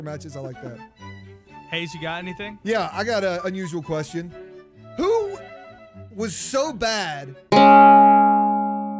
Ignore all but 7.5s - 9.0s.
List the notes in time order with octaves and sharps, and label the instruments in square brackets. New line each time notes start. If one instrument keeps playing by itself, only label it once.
[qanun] G#3 C#4